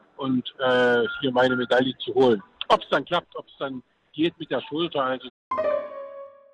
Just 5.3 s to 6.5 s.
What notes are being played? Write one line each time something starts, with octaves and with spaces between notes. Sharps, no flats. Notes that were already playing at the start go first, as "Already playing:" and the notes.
C6
D#5
D5
C#5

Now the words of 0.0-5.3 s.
und äh, hier meine Medaille zu holen. Ob es dann klappt, ob es dann geht mit der Schulter, also